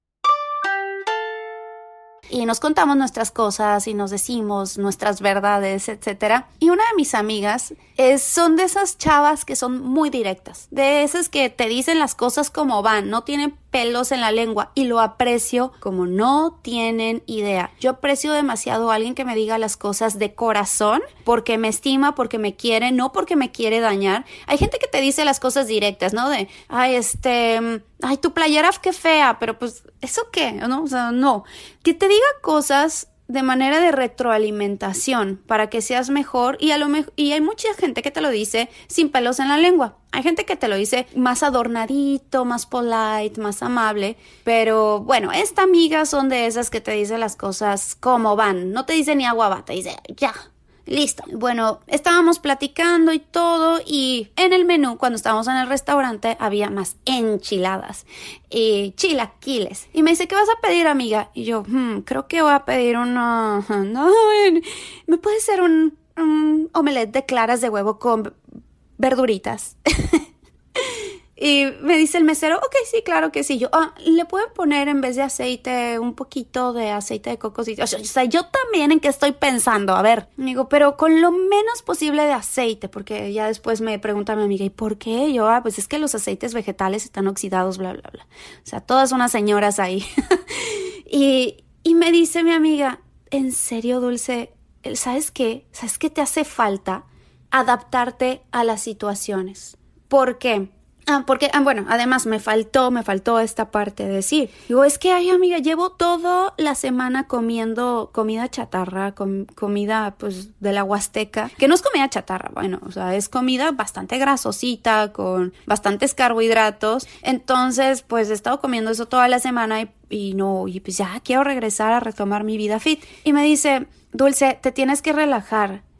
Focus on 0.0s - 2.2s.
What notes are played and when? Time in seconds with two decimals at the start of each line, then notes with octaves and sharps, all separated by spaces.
0.24 D5 D6
0.64 G4
1.07 A4 F5 A5